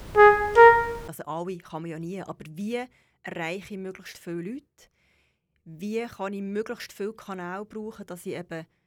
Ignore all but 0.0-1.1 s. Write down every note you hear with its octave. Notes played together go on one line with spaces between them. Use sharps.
G#4
A#4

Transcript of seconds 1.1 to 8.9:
Also alle kann man ja nie, aber wie erreiche ich möglichst viele Leute? Wie kann ich möglichst viele Kanäle brauchen, dass ich eben